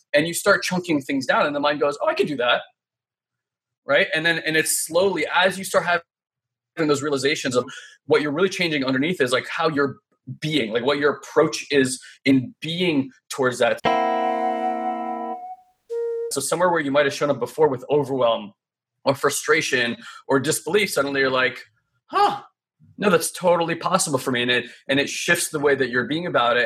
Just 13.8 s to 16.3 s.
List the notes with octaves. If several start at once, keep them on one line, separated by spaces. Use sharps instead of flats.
A#3 C4 E4 F#5
A#4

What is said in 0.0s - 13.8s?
And you start chunking things down, and the mind goes, oh, I can do that, right? And then and it's slowly as you start having those realizations of what you're really changing underneath is like how you're being, like what your approach is in being towards that.